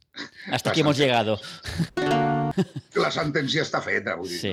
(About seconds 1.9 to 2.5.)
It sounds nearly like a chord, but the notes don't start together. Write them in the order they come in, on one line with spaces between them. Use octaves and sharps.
F#4 D4 D3 A#3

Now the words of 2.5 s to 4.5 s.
La sentència està feta, vull dir, sí.